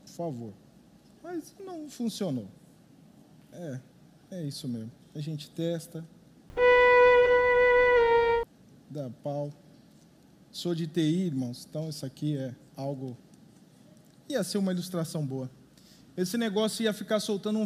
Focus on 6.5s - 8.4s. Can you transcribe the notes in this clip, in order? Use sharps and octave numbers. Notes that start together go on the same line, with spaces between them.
B4
B4
A#4